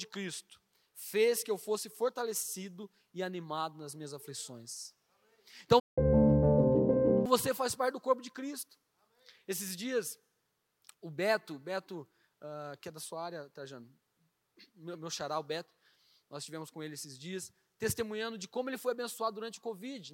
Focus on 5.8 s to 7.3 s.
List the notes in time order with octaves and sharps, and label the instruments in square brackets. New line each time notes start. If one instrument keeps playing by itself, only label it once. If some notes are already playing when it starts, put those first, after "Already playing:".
[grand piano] D2 C5
D3 A3 D4
D2
D3 A3 D4
C3 C5
G3 A#3 D#4
C3 C5
G3 A#3 D#4